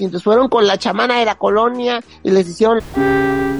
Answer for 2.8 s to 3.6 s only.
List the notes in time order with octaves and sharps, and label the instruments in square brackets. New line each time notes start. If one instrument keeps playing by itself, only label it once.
[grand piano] C#3 [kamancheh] G4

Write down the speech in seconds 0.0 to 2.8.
entonces fueron con la chamana de la colonia y les hicieron